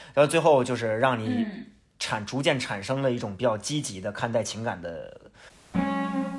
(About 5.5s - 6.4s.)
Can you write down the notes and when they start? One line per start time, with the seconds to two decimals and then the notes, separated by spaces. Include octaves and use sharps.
5.75 F#3 G#3 C#4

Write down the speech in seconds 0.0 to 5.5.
然后最后就是让你产逐渐产生了一种比较积极的看待情感的